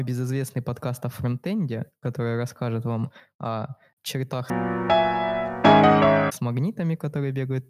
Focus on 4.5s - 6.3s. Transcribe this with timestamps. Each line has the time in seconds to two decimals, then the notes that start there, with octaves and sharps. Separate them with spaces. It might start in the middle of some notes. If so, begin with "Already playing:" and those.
Already playing: A#2 F#3 B3
4.90 E5 G#5
5.64 G#2 D#3 G#3 C#4 E5 G#5
5.83 D#5 F#5
6.02 C#5 E5